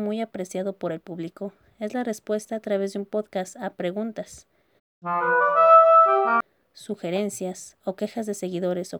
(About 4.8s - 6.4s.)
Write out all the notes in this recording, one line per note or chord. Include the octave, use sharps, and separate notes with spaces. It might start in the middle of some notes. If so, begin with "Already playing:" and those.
F3
B4
D5
E5
E5
G4
A#3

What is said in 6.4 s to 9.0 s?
sugerencias o quejas de seguidores o